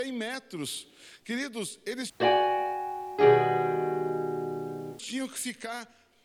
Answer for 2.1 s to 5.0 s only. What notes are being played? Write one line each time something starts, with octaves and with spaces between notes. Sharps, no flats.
F#4 C5 D5 F5 G5 G#5
B2 D#3 G3 F#4 G#4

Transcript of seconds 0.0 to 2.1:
em metros. Queridos, eles